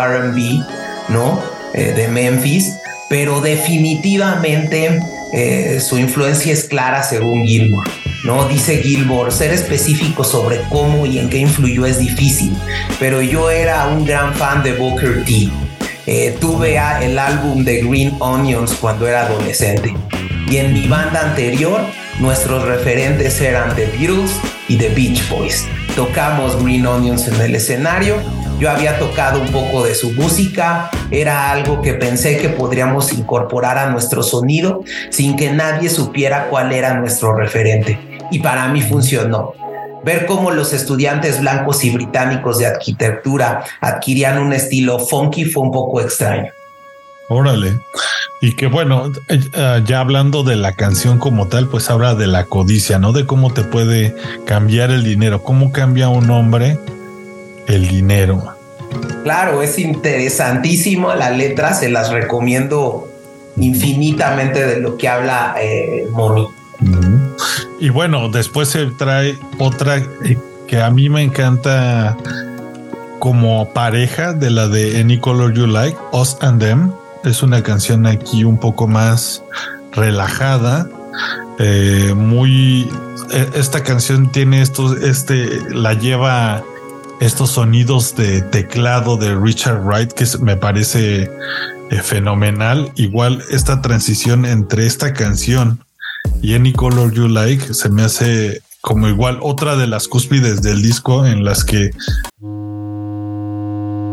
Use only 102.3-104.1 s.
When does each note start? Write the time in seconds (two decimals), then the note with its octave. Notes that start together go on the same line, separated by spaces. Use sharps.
102.40 G#2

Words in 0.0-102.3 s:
RB, ¿no? Eh, de Memphis, pero definitivamente su influencia es clara según Gilmore. ¿No? Dice Gilmore, ser específico sobre cómo y en qué influyó es difícil, pero yo era un gran fan de Booker T. Eh, tuve el álbum de Green Onions cuando era adolescente. Y en mi banda anterior, nuestros referentes eran The Beatles y The Beach Boys. Tocamos Green Onions en el escenario. Yo había tocado un poco de su música, era algo que pensé que podríamos incorporar a nuestro sonido sin que nadie supiera cuál era nuestro referente y para mí funcionó. Ver cómo los estudiantes blancos y británicos de arquitectura adquirían un estilo funky fue un poco extraño. Órale. Y que bueno, eh, ya hablando de la canción como tal, pues habla de la codicia, ¿no? De cómo te puede cambiar el dinero, cómo cambia un hombre el dinero. Claro, es interesantísimo la letra, se las recomiendo infinitamente de lo que habla eh, Moni. Y bueno, después se trae otra eh, que a mí me encanta como pareja de la de Any Color You Like, Us and Them. Es una canción aquí un poco más relajada, eh, muy. Eh, esta canción tiene estos, este, la lleva estos sonidos de teclado de Richard Wright que me parece fenomenal. Igual esta transición entre esta canción y Any Color You Like se me hace como igual otra de las cúspides del disco en las que